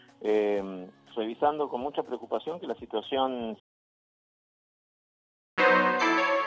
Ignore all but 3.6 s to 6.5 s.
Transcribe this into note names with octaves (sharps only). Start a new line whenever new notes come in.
F#3 B3 D#4 C5
E4 A4 D6 C7
C#5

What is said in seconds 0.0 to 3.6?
eh, revisando con mucha preocupación que la situación